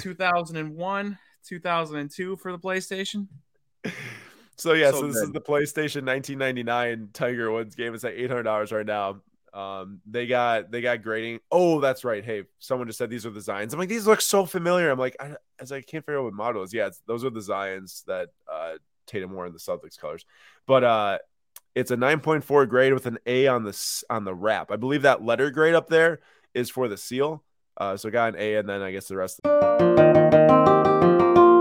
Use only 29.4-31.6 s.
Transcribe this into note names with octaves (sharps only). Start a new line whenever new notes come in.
D4
A#3
F3
D#3
D#3
D#3
C4
G4
G4
F3
A#3
F4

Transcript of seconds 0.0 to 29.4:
2001, 2002 for the PlayStation. So yeah, so, so this is the PlayStation 1999 Tiger Woods game. It's at eight hundred dollars right now. Um, they got they got grading. Oh, that's right. Hey, someone just said these are the Zions. I'm like, these look so familiar. I'm like, I, as I can't figure out what model is. Yeah, those are the Zions that uh, Tatum wore in the Celtics colors. But uh, it's a 9.4 grade with an A on the on the wrap. I believe that letter grade up there is for the seal. Uh, so got an A, and then I guess the rest